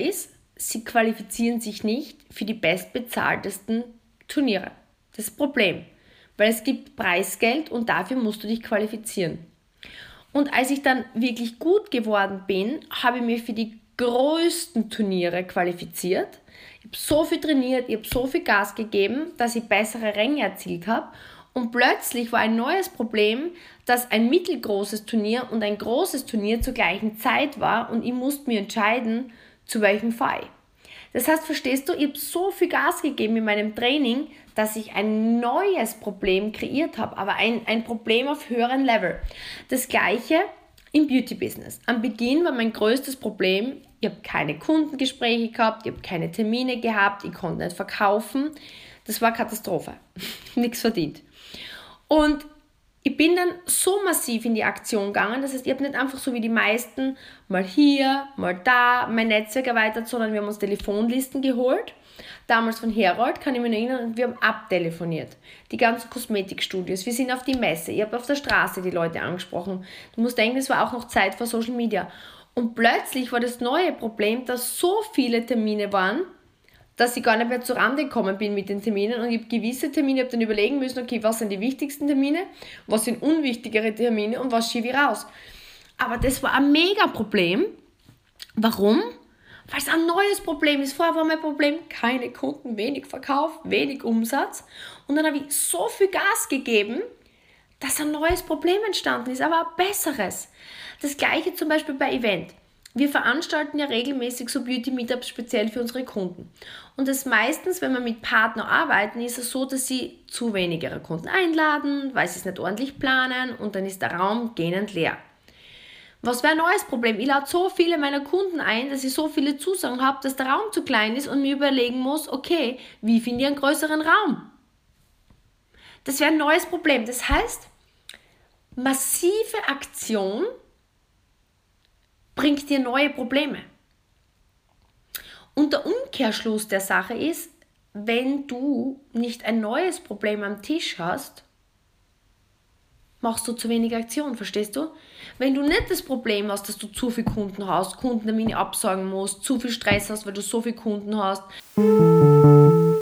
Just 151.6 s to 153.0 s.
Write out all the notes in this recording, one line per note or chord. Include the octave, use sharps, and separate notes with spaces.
G#3 A4
E3
D3
D3
E3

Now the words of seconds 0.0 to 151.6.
ist, sie qualifizieren sich nicht für die bestbezahltesten Turniere. Das Problem, weil es gibt Preisgeld und dafür musst du dich qualifizieren. Und als ich dann wirklich gut geworden bin, habe ich mich für die größten Turniere qualifiziert. Ich habe so viel trainiert, ich habe so viel Gas gegeben, dass ich bessere Ränge erzielt habe. Und plötzlich war ein neues Problem, dass ein mittelgroßes Turnier und ein großes Turnier zur gleichen Zeit war und ich musste mir entscheiden, zu welchem fahre Das heißt, verstehst du, ich habe so viel Gas gegeben in meinem Training, dass ich ein neues Problem kreiert habe, aber ein, ein Problem auf höherem Level. Das gleiche im Beauty-Business. Am Beginn war mein größtes Problem, ich habe keine Kundengespräche gehabt, ich habe keine Termine gehabt, ich konnte nicht verkaufen. Das war Katastrophe. Nichts verdient. Und ich bin dann so massiv in die Aktion gegangen, das heißt, ich habe nicht einfach so wie die meisten mal hier, mal da mein Netzwerk erweitert, sondern wir haben uns Telefonlisten geholt damals von Herold, kann ich mich erinnern, wir haben abtelefoniert. Die ganzen Kosmetikstudios. Wir sind auf die Messe. Ich habe auf der Straße die Leute angesprochen. Du musst denken, es war auch noch Zeit vor Social Media. Und plötzlich war das neue Problem, dass so viele Termine waren, dass ich gar nicht mehr zurande gekommen bin mit den Terminen. Und ich habe gewisse Termine, habe dann überlegen müssen, okay, was sind die wichtigsten Termine, was sind unwichtigere Termine und was schiebe ich raus. Aber das war ein mega Problem. Warum? Weil es ein neues Problem ist. Vorher war mein Problem keine Kunden, wenig Verkauf, wenig Umsatz. Und dann habe ich so viel Gas gegeben, dass ein neues Problem entstanden ist, aber ein besseres. Das gleiche zum Beispiel bei Event. Wir veranstalten ja regelmäßig so Beauty-Meetups speziell für unsere Kunden. Und das meistens, wenn wir mit Partnern arbeiten, ist es so, dass sie zu wenig ihre Kunden einladen, weil sie es nicht ordentlich planen und dann ist der Raum gähnend leer. Was wäre ein neues Problem? Ich lade so viele meiner Kunden ein, dass ich so viele Zusagen habe, dass der Raum zu klein ist und mir überlegen muss, okay, wie finde ich einen größeren Raum? Das wäre ein neues Problem. Das heißt, massive Aktion bringt dir neue Probleme. Und der Umkehrschluss der Sache ist, wenn du nicht ein neues Problem am Tisch hast, machst du zu wenig Aktion, verstehst du? Wenn du nicht das Problem hast, dass du zu viele Kunden hast, Kundentermine absagen musst, zu viel Stress hast, weil du so viele Kunden hast,